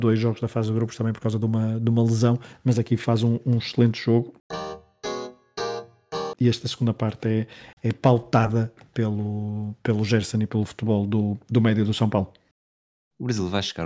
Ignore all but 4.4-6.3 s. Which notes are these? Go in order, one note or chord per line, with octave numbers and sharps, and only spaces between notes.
D#2 D#3 G3
B2 G#3 C#4 G#4
A#2 G#3 D#4 G4
D#3 G3 C#4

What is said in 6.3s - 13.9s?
e esta segunda parte é, é pautada pelo, pelo Gerson e pelo futebol do, do médio do São Paulo. O Brasil vai chegar